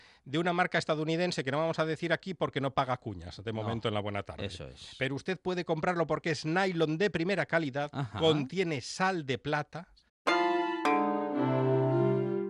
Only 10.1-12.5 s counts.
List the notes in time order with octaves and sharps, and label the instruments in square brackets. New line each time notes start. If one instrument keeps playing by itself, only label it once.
[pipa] F3 F5 [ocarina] E4 [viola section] F4 A5 B5
[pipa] D3 [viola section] G#3 D#4
[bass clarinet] C3 [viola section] C4 D4 E4 [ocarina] G4
[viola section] G3 F4